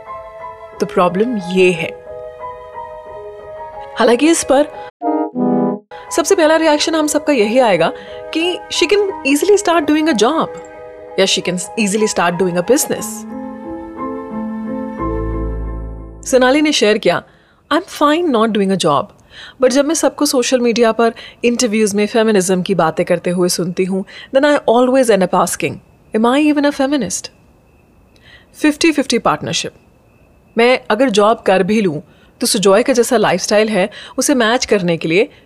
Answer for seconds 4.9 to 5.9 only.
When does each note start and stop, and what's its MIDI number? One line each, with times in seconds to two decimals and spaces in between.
5.03 5.23 62
5.03 5.23 63
5.03 5.23 68
5.03 5.23 70
5.03 5.23 77
5.36 5.71 52
5.36 5.71 55
5.36 5.71 56
5.36 5.71 59